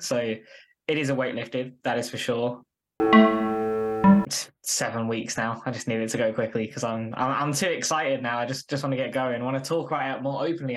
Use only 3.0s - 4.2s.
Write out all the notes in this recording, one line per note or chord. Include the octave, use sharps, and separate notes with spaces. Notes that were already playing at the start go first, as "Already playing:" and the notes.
Already playing: A2
A3
G3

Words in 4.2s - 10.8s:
Seven weeks now. I just need it to go quickly because I'm, I'm, I'm too excited now. I just just want to get going. I want to talk about it more openly.